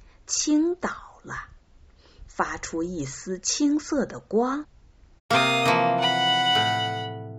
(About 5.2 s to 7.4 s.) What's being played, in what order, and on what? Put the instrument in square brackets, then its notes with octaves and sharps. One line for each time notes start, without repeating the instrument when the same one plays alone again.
[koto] C3 A#3 [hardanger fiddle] F5 D#6
[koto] E3 F3 [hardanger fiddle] A#3
[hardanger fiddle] F#5 B5
[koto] A2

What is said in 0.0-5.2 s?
倾倒了，发出一丝青色的光。